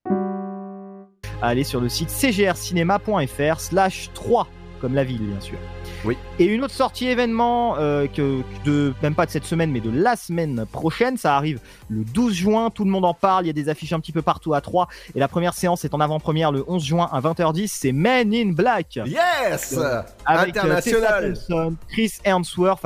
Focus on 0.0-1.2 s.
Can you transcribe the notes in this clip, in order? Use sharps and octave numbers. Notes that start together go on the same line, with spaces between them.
G3 F#4